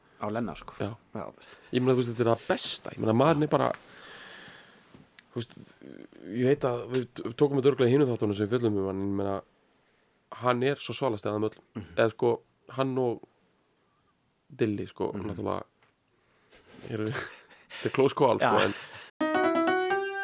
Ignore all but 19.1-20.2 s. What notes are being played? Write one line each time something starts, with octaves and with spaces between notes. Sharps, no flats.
D#4
F#4
E4
E4
F#4
G4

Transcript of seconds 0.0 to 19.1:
Á lennar sko. Já. já. ég meina veist, þetta er það besta. Ég meina maðurinn er bara veist, ég veit að við tókum þetta örglega hinu þáttunum sem við fjöllum um hann. Ég meina, hann er svo svalast eða möllum Mhm. eða sko, hann og Dilli, sko, náttúrulega eru þetta er close call, sko, en,